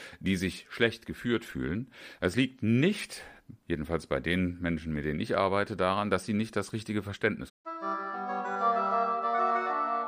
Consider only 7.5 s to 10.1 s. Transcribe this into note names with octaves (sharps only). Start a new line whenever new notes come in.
E4 E5
G3 D5
G3
B3
G3 C#5
G3 B4
A#3 D5
G3 E5
A#3 E5
A#3
A#3 D5
F#5
F#4 E5
F#4 F#5
D5
D4 E5
A#3